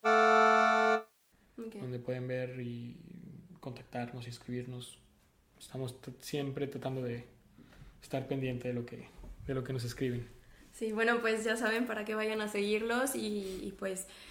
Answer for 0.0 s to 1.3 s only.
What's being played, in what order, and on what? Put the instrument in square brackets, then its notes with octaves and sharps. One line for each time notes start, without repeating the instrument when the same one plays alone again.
[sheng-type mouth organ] A3 A4 F5 F#5 D6 E6